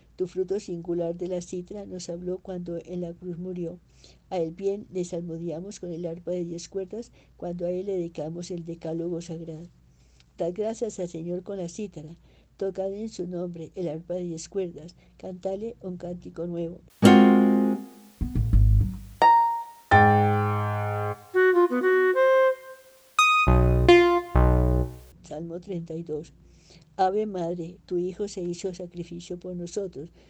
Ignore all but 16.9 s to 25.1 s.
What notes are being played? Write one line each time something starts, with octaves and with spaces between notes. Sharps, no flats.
G#3 A#3 C4 C#4 F4 F#4
B3
A1
G#1
F#3
A#5
G#2 G5 A6
F#4
F4
B3
F#4
C5
D#6
B1
F4
B1